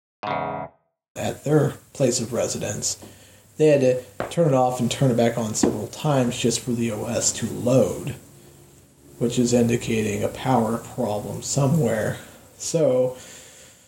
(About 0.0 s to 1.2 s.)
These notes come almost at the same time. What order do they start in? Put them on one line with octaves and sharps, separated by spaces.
G#2 C#3 E2